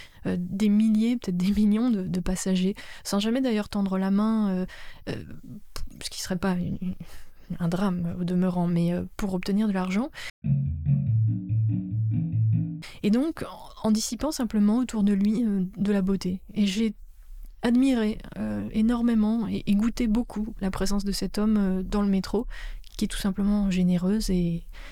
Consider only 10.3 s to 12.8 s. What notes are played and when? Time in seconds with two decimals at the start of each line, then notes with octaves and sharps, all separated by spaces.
10.44 C#3 F#3 A3
10.66 E2
10.86 C#3 F#3 A3
11.06 A2
11.28 F#3 B3 D4
11.49 A2
11.69 F#3 B3 D4
11.91 A2
12.11 E3 B3 D4
12.32 A2
12.53 E3 B3 D4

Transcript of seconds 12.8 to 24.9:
et donc en, dissipant simplement autour de lui de la beauté. Et j'ai admiré énormément et, goûté beaucoup la présence de cet homme dans le métro, qui est tout simplement généreuse et,